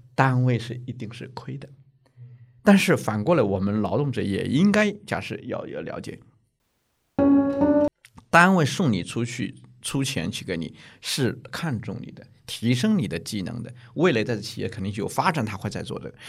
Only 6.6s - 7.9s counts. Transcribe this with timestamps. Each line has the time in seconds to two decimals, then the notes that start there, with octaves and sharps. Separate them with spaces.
7.19 C#4
7.61 D4